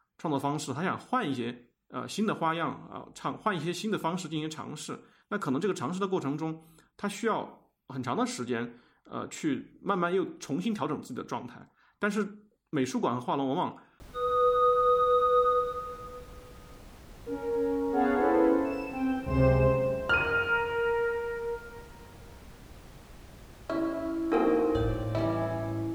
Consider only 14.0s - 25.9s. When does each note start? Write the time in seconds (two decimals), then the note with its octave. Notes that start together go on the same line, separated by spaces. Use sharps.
14.14 B4 D#6
17.26 C#4 A#4
17.92 B3 G#4 C#5 F5 F#5 A5
18.15 C#4 E4 A4 B4 C5
18.65 E7
18.92 C4 G5
19.26 C#2 F#2 C3 G#3 C5 E7
20.09 A#4 F6 D#7
23.69 C#4 E4 E5
24.32 F#3 A#3 C4 D#4 A#4
24.75 A2 C#5 D5
25.15 E3 G3 C#4 E4